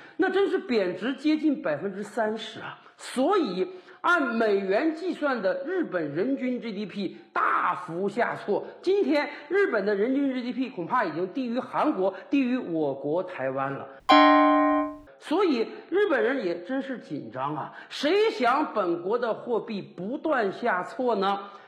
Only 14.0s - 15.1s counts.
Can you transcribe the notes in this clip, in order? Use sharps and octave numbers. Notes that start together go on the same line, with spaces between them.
D4 D#5 F#5 G5 C6